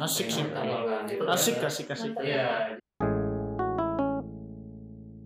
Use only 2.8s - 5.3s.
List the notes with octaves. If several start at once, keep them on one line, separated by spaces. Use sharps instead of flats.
A1 A2 G#3 G#4
F#4
E4
C#4